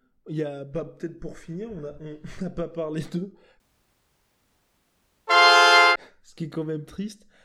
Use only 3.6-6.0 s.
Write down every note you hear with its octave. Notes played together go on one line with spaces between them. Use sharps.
F4 G#4 A4 C5 F5 C6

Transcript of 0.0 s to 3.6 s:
il a pas peut-être pour finir, on n'a pas parlé d'eux,